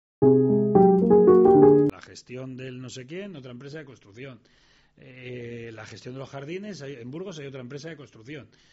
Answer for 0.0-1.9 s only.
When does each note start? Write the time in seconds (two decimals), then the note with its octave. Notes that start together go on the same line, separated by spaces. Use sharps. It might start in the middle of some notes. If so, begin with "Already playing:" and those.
0.22 C3 G#4
0.49 G#3
0.75 F#3 G4
1.02 A#3
1.10 G#4
1.27 A#3 F#4
1.45 G4
1.54 D3
1.62 G#4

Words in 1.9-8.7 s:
la gestión del no sé quién, otra empresa de construcción. Eh, la gestión de los jardines, hay- en Burgos hay otra empresa de construcción.